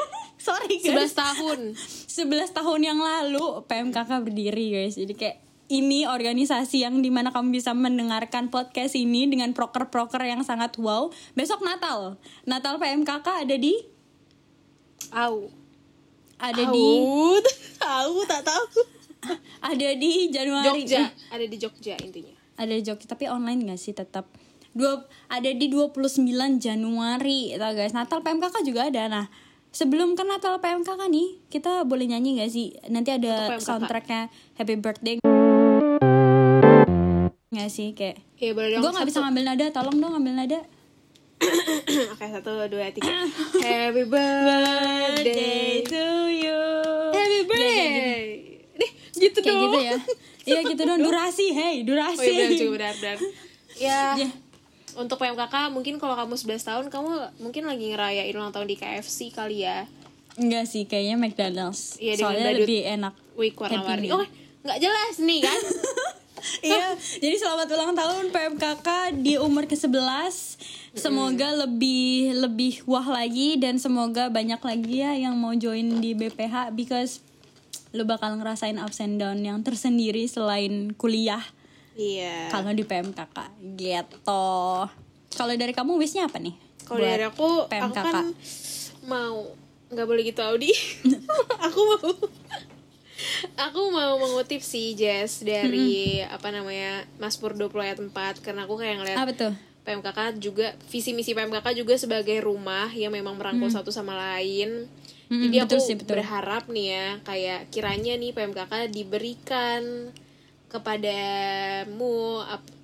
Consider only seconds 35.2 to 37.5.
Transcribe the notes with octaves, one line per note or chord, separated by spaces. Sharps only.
A3 C#4
D4
C3 G4
D3 A3 B3 G4 A4 C5
F2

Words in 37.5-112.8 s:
gak sih kayak boleh dong. gue nggak bisa ngambil nada tolong dong ngambil nada Oke, satu, dua, tiga. Happy birthday. to you Happy birthday. Deh, gitu kayak dong. gitu ya iya gitu dong durasi hey Oh durasi iya, benar, benar, benar. Ya, Ya. untuk PMKK mungkin kalau kamu 11 tahun, kamu mungkin lagi ngerayain ulang tahun di KFC kali ya. Enggak sih kayaknya McDonald's Iya, soalnya lebih enak Wih, warna-warni. Oh, nggak jelas nih kan? Iya, jadi selamat ulang tahun PMKK di umur ke-11. Semoga lebih lebih wah lagi dan semoga banyak lagi ya yang mau join di BPH because lu bakal ngerasain ups and down yang tersendiri selain kuliah Iya. kalau di PMKK gitu. Kalau dari kamu wishnya apa nih? Kalau dari aku, aku PMKK? kan mau nggak boleh gitu Audi. aku mau aku mau mengutip sih Jess dari apa namanya Mazmur 20 ayat 4 karena aku kayak ngeliat apa tuh? PMKK juga visi misi PMKK juga sebagai rumah yang memang merangkul satu sama lain. Mm-mm, Jadi aku betul sih, betul. berharap nih ya kayak kiranya nih PMKK diberikan kepadamu